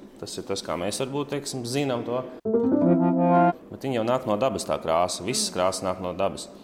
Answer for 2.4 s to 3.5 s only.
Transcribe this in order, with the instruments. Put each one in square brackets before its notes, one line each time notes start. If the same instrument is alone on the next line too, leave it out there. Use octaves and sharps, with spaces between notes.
[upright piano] A3
A#3
C4
D4
[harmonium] F3 [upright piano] C4 E4
[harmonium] F3
F3
F4
[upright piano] E4